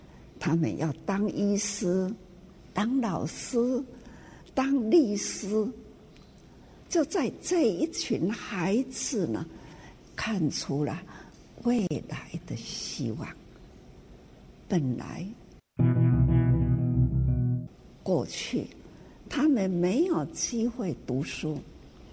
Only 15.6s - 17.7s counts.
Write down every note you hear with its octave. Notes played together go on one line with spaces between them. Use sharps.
B2 E3
B2 E3
C2 E3
B2 E3
C2
E3
B2
B2
C2
C2
B2